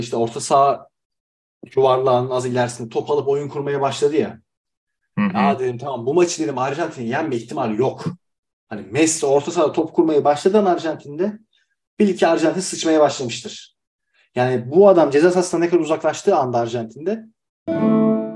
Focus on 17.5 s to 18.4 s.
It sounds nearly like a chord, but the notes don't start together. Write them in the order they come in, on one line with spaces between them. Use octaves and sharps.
E4 D4 D#3 A3 C4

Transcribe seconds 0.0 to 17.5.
işte orta saha yuvarlağın az ilerisinde top alıp oyun kurmaya başladı ya. Hı hı. Ya dedim tamam bu maçı dedim Arjantin'in yenme ihtimali yok. Hani Messi orta sahada top kurmaya başladan Arjantin'de bil ki Arjantin sıçmaya başlamıştır. Yani bu adam ceza sahasından ne kadar uzaklaştığı anda Arjantin'de